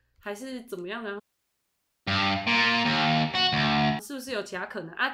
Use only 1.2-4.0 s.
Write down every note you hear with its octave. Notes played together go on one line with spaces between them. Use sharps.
G2
A#2
D#2
F#4
D2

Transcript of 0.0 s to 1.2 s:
还是怎么样呢？